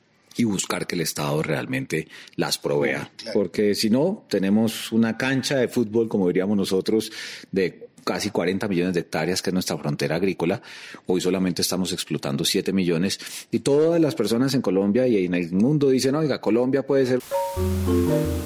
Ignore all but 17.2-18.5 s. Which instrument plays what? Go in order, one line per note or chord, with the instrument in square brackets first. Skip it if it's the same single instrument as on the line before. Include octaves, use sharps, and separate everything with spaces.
[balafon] C#5 A#5
[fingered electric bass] F2 G3 [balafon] F#4
[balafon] C4 F4 A4
[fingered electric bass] D#3 D4 [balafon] D#4 A#4 D5
[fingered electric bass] E2 C#3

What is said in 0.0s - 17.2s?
y buscar que el Estado realmente las provea. Porque si no, tenemos una cancha de fútbol, como diríamos nosotros, de casi 40 millones de hectáreas, que es nuestra frontera agrícola. Hoy solamente estamos explotando 7 millones. Y todas las personas en Colombia y en el mundo dicen, oiga, Colombia puede ser